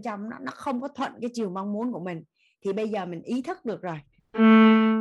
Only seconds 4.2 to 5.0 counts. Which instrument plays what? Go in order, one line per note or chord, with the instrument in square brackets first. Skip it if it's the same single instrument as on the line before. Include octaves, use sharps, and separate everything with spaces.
[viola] A3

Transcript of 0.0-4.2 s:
trong nó nó không có thuận cái chiều mong muốn của mình thì bây giờ mình ý thức được rồi.